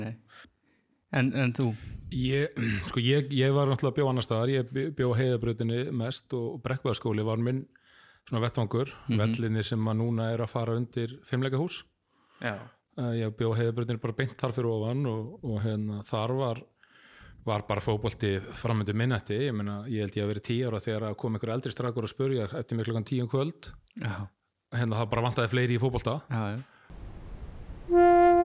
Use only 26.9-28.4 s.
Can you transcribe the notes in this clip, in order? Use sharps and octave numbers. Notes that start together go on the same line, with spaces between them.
F4